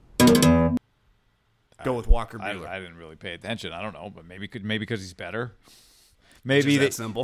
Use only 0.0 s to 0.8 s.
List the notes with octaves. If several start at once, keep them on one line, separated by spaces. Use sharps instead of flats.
B2
F#2
G#2
E2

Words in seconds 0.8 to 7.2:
Go with Walker I, Buehler. I didn't really pay attention. I don't know, but maybe could maybe because he's better. Maybe that they- simple?